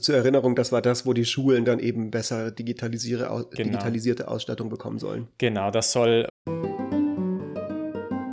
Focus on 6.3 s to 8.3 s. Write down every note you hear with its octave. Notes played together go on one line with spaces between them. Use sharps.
E3
G4
C4
D4
F#3
D3
D#5
D#4
A#4
C4